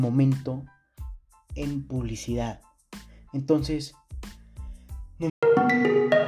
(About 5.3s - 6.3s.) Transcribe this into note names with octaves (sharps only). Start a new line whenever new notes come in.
A#4
B3
B6
G#4
D#5